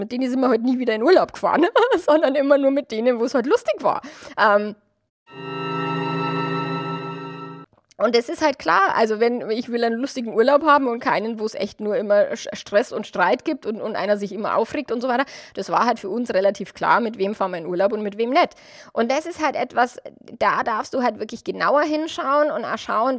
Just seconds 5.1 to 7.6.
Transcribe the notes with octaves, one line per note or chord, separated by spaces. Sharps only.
C#3 E3 G4 A#5 E6